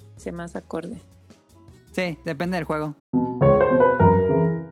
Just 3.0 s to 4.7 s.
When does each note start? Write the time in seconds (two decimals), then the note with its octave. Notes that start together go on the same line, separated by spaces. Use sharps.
3.13 B2
3.41 C#2 C#5
3.61 C5
3.71 B2
3.80 B4
4.00 F#2 A#4
4.29 C#3 E3